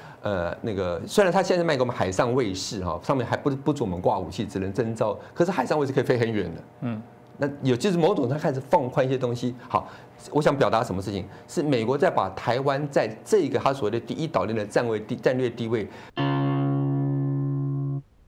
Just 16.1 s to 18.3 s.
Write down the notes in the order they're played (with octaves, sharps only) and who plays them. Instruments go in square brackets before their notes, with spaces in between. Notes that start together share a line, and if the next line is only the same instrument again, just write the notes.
[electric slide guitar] C#3 F4